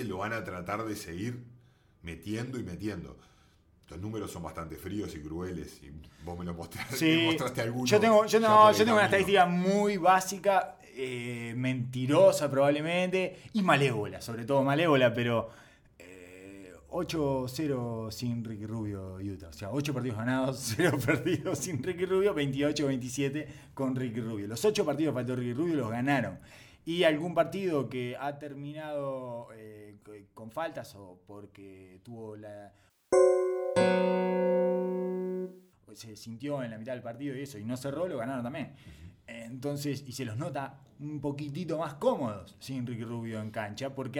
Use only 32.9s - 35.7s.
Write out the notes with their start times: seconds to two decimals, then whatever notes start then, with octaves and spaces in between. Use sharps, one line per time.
33.12 F#4 C5 C#5
33.76 F#3 B3 C5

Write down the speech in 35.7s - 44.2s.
se sintió en la mitad del partido y eso y no cerró, lo ganaron también. Entonces, y se los nota un poquitito más cómodos sin Ricky Rubio en cancha, porque